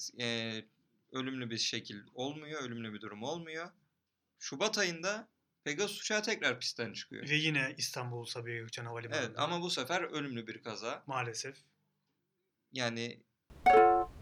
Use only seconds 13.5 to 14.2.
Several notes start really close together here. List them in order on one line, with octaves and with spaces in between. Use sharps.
F#5 C#5 A4 F4